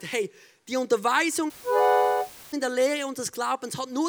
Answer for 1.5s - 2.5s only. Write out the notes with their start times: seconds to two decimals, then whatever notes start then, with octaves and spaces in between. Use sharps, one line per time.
1.66 B4
1.71 G#4
1.75 D5
1.80 F#5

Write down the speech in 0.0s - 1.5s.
hey, die Unterweisung